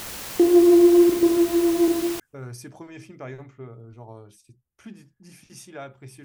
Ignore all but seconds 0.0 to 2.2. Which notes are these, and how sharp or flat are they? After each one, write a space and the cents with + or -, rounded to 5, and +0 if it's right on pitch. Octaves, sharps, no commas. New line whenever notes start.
F4 -10
F4 -40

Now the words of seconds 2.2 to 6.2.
Euh, ses premiers films, par exemple, euh, genre, euh, c'est plus di- difficile à apprécier,